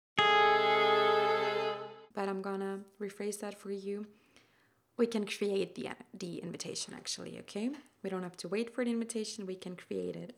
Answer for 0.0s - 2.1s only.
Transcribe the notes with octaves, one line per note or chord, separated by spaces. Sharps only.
C3 G#3 G#4 A4